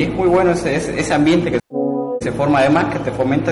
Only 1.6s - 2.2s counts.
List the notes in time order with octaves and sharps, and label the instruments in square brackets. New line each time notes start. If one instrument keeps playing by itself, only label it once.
[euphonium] C#3 [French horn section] B3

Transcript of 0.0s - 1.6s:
es muy bueno ese, ese, ambiente que